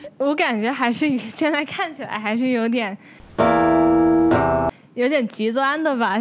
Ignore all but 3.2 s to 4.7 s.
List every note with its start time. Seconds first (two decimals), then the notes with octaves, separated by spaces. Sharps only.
3.38 E2 E3 A#3 E4
4.31 E2 C3 E3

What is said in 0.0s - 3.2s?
我感觉还是现在看起来还是有点